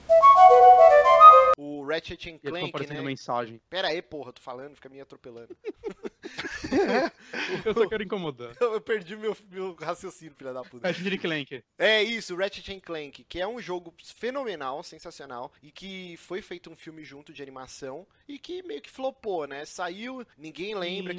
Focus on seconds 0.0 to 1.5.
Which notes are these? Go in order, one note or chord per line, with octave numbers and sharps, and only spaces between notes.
E5
C#6
F#5
B4
F#5
E5
D5
C6
D#6
C5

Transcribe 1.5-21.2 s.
o Ratchet and E Clank, aparecendo né? mensagem. Pera aí, porra, tô falando, fica me atropelando. Eu só quero incomodar. Eu perdi meu, meu raciocínio, filha da puta. É de Clank. É isso, Ratchet and Clank, que é um jogo fenomenal, sensacional, e que foi feito um filme junto de animação, e que meio que flopou, né? Saiu, ninguém lembra Sim.